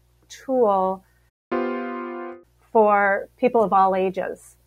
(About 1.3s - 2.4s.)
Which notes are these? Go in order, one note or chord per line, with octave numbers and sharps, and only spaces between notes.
B3 F4 G4 C5